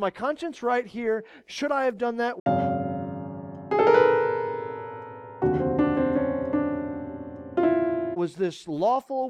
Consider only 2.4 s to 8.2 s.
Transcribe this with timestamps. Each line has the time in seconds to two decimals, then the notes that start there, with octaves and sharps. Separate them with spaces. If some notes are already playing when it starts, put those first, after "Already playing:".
2.46 G#1 F#2 C#3 F5
3.71 G#4
3.79 A4
3.87 A#4
3.94 B4
5.42 F1 D#2 D3 F#4
5.60 C4
5.79 D4
5.97 C4
6.15 C#4
6.53 D4
7.57 F4
7.63 E4